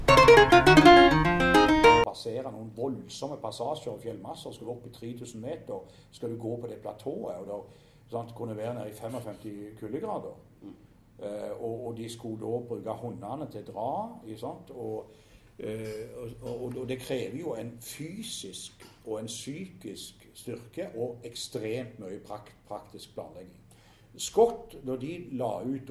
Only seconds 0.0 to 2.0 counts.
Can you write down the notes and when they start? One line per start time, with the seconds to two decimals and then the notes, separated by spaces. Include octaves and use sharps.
0.08 C3 C#5
0.17 C5
0.23 C3
0.28 A#4
0.37 C3 G#4
0.52 C3 F4
0.67 D#3 F#4
0.77 D#4
0.81 F#3 F4
0.96 C#4
1.11 D#3
1.25 F3
1.40 C4
1.54 D#4 G#4
1.68 D#4
1.84 A#2 A#4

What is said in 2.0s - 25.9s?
passere noen voldsomme passasjer og fjellmasser. Skal du opp i 3000 meter, skal du gå på det platået. og da sant, kunne være nede i 55 kuldegrader. Eh, og, og de skulle da bruke hundene til å dra. Sant? Og, eh, og, og, og det krever jo en fysisk og en psykisk styrke og ekstremt mye prakt, praktisk planlegging. Scott, når de la ut